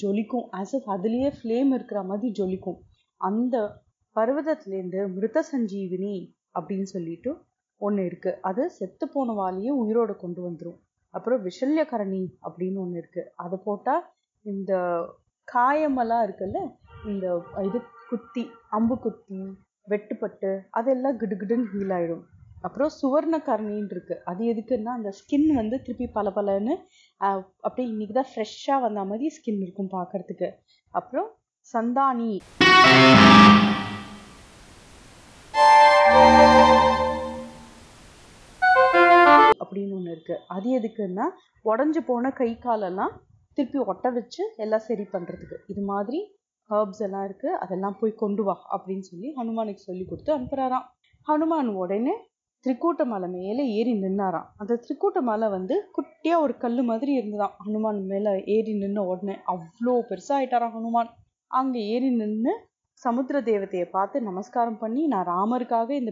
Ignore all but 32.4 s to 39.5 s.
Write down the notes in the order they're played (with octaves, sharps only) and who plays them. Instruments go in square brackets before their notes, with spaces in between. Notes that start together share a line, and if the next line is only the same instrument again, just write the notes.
[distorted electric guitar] F#4
C3 E5
G#2 G4
[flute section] D5 G5 A#5 [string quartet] A5 C6
[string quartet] D#2 C5 A5
[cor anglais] F#5
C5
F4
F4
D4
A4